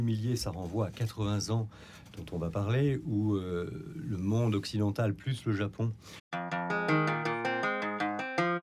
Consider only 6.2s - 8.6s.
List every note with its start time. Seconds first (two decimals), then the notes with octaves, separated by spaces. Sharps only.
6.33 F2
6.51 F2
6.70 G#3
6.88 D#3
7.07 A#2
7.25 A#2
7.45 C4
7.63 G#3
7.82 G#2
8.00 G#2
8.19 C4
8.38 F3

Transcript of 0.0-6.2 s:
humiliée, ça renvoie à 80 ans dont on va parler, où euh, le monde occidental plus le Japon